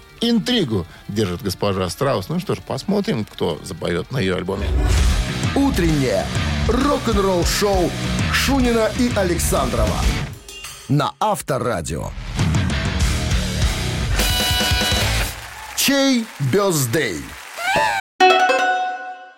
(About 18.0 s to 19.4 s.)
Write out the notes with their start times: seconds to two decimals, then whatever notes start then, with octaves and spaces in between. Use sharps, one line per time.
18.20 F#4
18.30 E5
18.39 F#5
18.49 C5
18.59 F#5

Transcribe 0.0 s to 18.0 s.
интригу держит госпожа Страус. Ну что ж, посмотрим, кто запоет на ее альбоме. Утреннее рок-н-ролл-шоу Шунина и Александрова на Авторадио. Чей бездей?